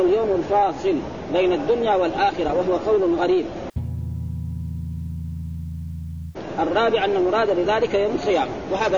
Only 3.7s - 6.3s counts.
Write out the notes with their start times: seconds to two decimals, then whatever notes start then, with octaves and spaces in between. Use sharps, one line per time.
3.76 E2 A#2 C#3 E3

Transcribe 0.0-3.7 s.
اليوم الفاصل بين الدنيا والآخرة وهو قول غريب.